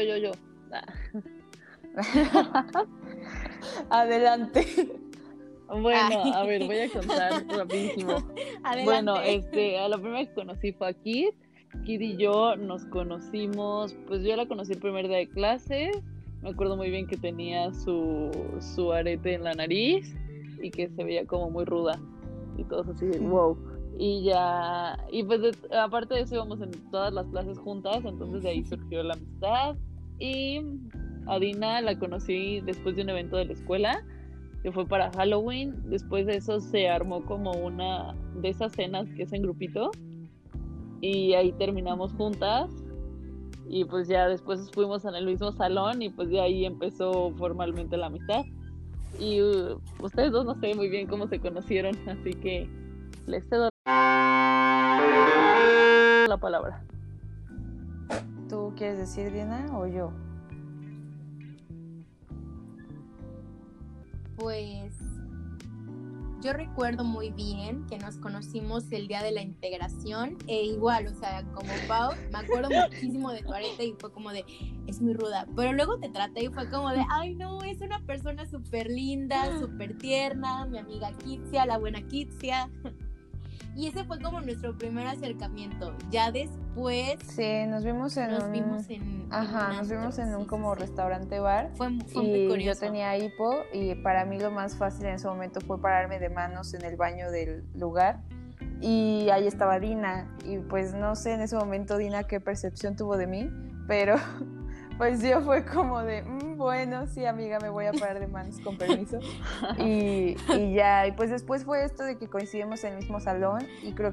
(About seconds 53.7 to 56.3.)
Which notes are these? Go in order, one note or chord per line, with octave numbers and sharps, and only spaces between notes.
C3
D3
C3
D#3
G#3
A#3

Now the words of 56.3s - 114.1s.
la palabra. ¿Tú quieres decir, Diana, o yo? Pues yo recuerdo muy bien que nos conocimos el día de la integración e igual, o sea, como Pau, me acuerdo muchísimo de tu arete y fue como de, es muy ruda, pero luego te traté y fue como de, ay no, es una persona súper linda, súper tierna, mi amiga Kitsia, la buena Kitsia. Y ese fue como nuestro primer acercamiento. Ya después Sí, nos vimos en nos un... vimos en... Ajá, nos vimos en un sí, como sí. restaurante bar. Fue, fue muy curioso. yo tenía hipo y para mí lo más fácil en ese momento fue pararme de manos en el baño del lugar y ahí estaba Dina y pues no sé en ese momento Dina qué percepción tuvo de mí, pero pues yo fue como de, "Mm, bueno, sí amiga, me voy a parar de manos con permiso y, y ya, y pues después fue esto de que coincidimos en el mismo salón y creo